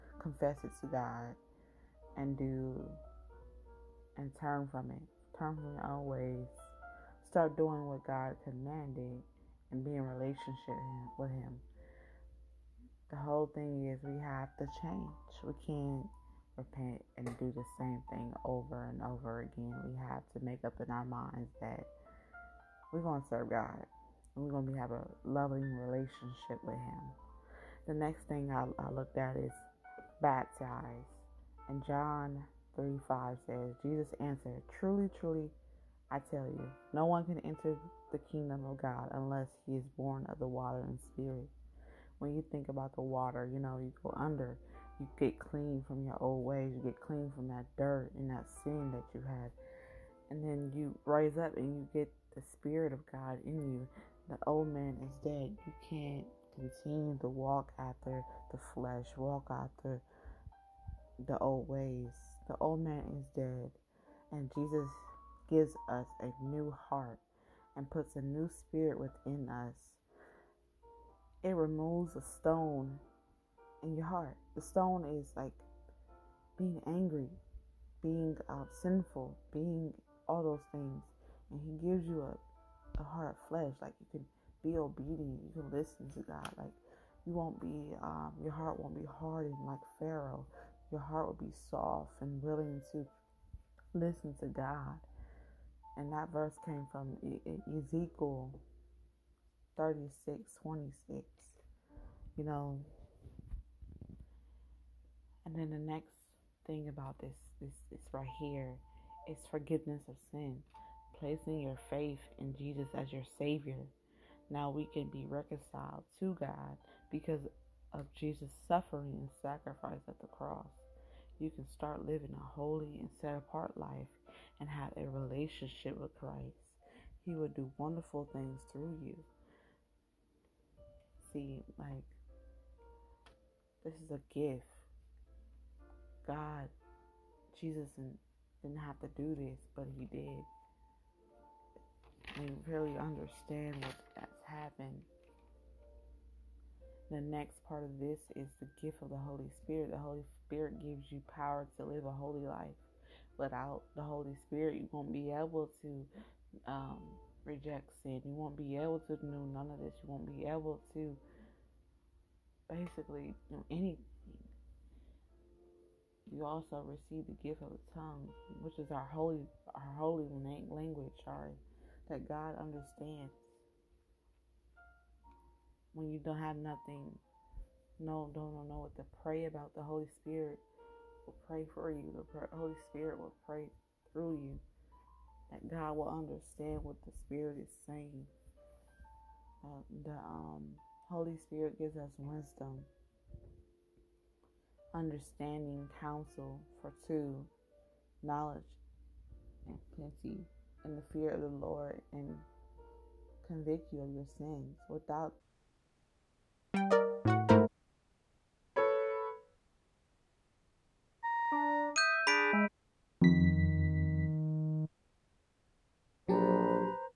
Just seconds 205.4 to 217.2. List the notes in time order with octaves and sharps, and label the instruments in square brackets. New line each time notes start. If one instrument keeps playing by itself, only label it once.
[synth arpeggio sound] G3 G5
A#4 D5 D#5
A2 F#4 F#5
G#2 A3 E4 A#4 C5 A#5
[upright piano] A4 B4 C#5 B5
[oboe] A#5
[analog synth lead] D4
[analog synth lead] E5 [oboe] D#6 [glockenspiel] G6 D#7
[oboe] D4 [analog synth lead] G#4 [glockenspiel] B5 B6 D7
[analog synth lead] G#3 [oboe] E5
[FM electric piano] F2 B6 [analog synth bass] D#3
[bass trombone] A#1 [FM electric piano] F#3 G4 A5 [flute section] B4 C5 A#5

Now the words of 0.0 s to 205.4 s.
confess it to God, and do and turn from it. Turn from your own ways start doing what God commanded and be in relationship with Him. The whole thing is we have to change. We can't repent and do the same thing over and over again. We have to make up in our minds that we're going to serve God and we're going to have a loving relationship with Him. The next thing I, I looked at is baptized. And John 3 5 says, Jesus answered, Truly, truly, I tell you, no one can enter the kingdom of God unless he is born of the water and spirit. When you think about the water, you know, you go under, you get clean from your old ways, you get clean from that dirt and that sin that you had. And then you rise up and you get the spirit of God in you. The old man is dead. You can't continue to walk after the flesh, walk after the old ways. The old man is dead. And Jesus gives us a new heart and puts a new spirit within us. It removes a stone in your heart. The stone is like being angry, being uh, sinful, being all those things. And He gives you a, a heart of flesh. Like you can be obedient, you can listen to God. Like you won't be, um, your heart won't be hardened like Pharaoh. Your heart will be soft and willing to listen to God. And that verse came from Ezekiel 36 26. You know, and then the next thing about this, this, this right here is forgiveness of sin. Placing your faith in Jesus as your Savior. Now we can be reconciled to God because of Jesus' suffering and sacrifice at the cross you can start living a holy and set apart life and have a relationship with Christ. He will do wonderful things through you. See, like, this is a gift. God, Jesus didn't have to do this, but He did. And really understand what happened the next part of this is the gift of the Holy Spirit. The Holy Spirit gives you power to live a holy life. Without the Holy Spirit, you won't be able to um, reject sin. You won't be able to do none of this. You won't be able to basically do anything. You also receive the gift of the tongue, which is our holy, our holy language. Sorry, that God understands when you don't have nothing, no, don't know what to pray about, the Holy Spirit will pray for you. The Holy Spirit will pray through you. That God will understand what the Spirit is saying. Uh, the um, Holy Spirit gives us wisdom, understanding, counsel for two, knowledge, and plenty, and the fear of the Lord, and convict you of your sins. Without